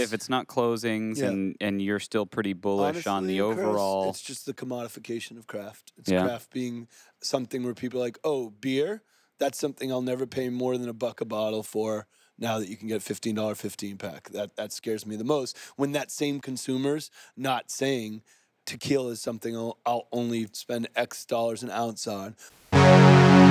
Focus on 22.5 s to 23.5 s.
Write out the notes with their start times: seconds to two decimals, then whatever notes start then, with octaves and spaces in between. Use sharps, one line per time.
22.72 F#2 C#3 F#3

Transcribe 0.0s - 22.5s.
if it's not closings Yeah. and and you're still pretty bullish on the Honestly, Chris, overall it's just the commodification of craft. It's Yeah. craft being something where people are like, oh, beer, that's something I'll never pay more than a buck a bottle for. Now that you can get fifteen dollar fifteen pack, that that scares me the most. When that same consumer's not saying, tequila is something I'll, I'll, only spend X dollars an ounce on.